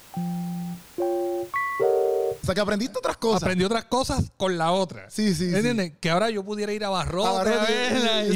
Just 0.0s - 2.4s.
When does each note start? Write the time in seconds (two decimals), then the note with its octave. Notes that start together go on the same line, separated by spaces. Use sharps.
0.14 F3 G5
0.98 F4 C#5 G5
1.54 C#6 B6
1.80 G4 A4 A#4 C#5 D#5 F#5